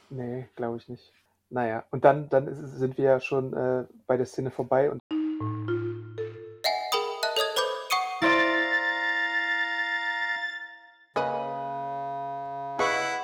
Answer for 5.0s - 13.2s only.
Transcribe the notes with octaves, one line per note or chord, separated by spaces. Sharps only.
D#4
A2
F4
A4
D#5 E5 F#5 G#5
G#4 A#4 G5 B5 D#6
D#5 E5 A5 F#6
A4 C#5 D#5 D#6 G#6
B4 C5 B5 D6 G6
F#5 C#6 D#6 C#7 D#7
E4 C5 D5 F5 A#5 A6
C#3 A#3 C#4 B4 D#5
E4 G#4 B4 D#5 F#5 C#6